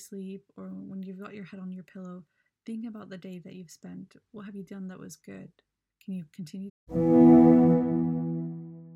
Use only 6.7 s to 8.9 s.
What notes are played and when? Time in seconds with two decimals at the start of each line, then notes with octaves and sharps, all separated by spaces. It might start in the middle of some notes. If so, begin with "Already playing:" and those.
6.91 E3 B3